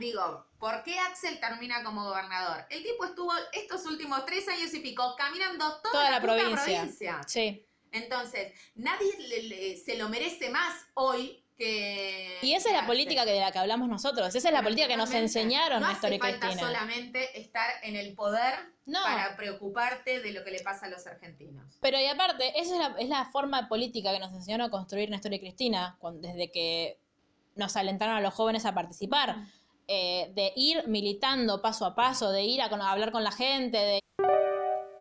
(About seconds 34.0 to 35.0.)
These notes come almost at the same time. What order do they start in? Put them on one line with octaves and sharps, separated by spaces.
G4 F#5 D5 D#5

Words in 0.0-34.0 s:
Digo, ¿por qué Axel termina como gobernador? El tipo estuvo estos últimos tres años y pico caminando toda, Toda la, provincia. Sí. Entonces, nadie le- le- se lo merece más hoy que. Y esa es la política que de la que hablamos nosotros, esa es la política que nos enseñaron no Néstor y hace falta Cristina. solamente estar en el poder No. para preocuparte de lo que le pasa a los argentinos. Pero y aparte, esa es la, es la forma política que nos enseñaron a construir Néstor y Cristina, desde que nos alentaron a los jóvenes a participar, eh, de ir militando paso a paso, de ir a, hablar con la gente, de